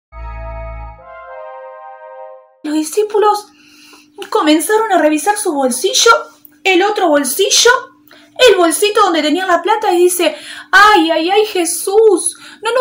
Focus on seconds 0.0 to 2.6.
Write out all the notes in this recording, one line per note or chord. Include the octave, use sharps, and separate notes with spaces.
A1 E5 G#5 A#5 D#6 C#7
C5 E5 F5 C6
C5 D#5 G5 A#5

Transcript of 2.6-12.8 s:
los discípulos comenzaron a revisar su bolsillo, el otro bolsillo, el bolsito donde tenían la plata y dice, ay, ay, ay, Jesús, no